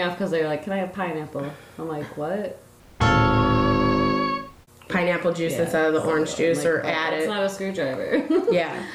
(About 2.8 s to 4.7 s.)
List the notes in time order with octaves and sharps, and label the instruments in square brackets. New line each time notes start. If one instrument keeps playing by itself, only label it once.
[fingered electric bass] D1 A#2 [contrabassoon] G#1 [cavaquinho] A4 F5 [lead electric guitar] C#5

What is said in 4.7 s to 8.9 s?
Pineapple juice Yeah. instead of the orange juice like, or "Oh, add It's it. not a screwdriver. Yeah.